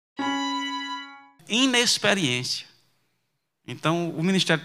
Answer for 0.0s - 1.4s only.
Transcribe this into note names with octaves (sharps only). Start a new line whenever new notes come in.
C#4 B5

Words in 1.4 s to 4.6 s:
inexperiência. Então, o ministério